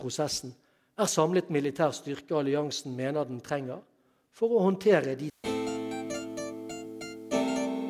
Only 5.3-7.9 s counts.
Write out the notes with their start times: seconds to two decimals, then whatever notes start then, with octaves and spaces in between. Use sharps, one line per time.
5.44 A2 A3 C4 C5
5.67 F5
5.91 G5
6.10 D5
6.14 F5
6.37 D5
6.70 F5
7.01 F5
7.31 C2 C3 A3 C4 D5
7.48 F5
7.56 D5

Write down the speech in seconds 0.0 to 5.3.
prosessen, er samlet militær styrke alliansen mener den trenger for å håndtere de